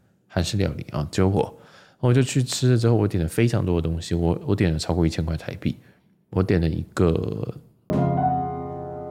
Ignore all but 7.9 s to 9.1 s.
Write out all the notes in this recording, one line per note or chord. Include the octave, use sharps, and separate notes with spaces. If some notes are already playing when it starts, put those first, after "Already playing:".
Already playing: F2 C#3 F3 G#3 D#5
F5
F#5